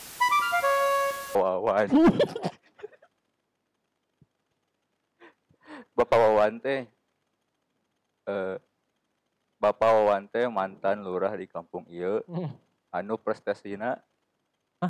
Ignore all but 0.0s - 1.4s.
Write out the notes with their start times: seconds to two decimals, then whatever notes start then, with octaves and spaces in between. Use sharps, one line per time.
0.21 B5
0.31 D6
0.42 F6
0.52 F5
0.63 C#5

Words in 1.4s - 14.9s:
Wawan. Bapak Wawan teh eh Bapak Wawan teh mantan lurah di kampung ieu. Hmm. anu prestasina ah